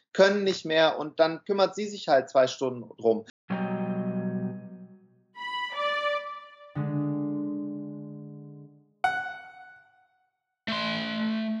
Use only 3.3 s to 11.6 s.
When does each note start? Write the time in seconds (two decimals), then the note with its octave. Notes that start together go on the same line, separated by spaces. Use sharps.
3.50 B2 F#3 G3 D#5 G5 A#5
5.38 B5
5.74 D5
6.75 D3 G#3
9.04 F#5
10.68 A3 C6